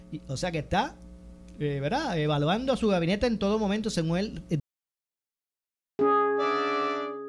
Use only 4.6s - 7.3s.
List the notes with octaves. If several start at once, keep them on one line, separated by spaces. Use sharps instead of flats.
C#4 G#4
D4 D5 E5